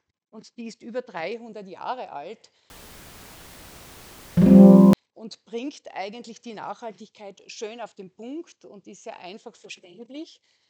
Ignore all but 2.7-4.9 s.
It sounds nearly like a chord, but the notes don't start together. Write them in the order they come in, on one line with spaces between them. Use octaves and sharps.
F3 G3 C4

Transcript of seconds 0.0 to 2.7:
Und die ist über 300 Jahre alt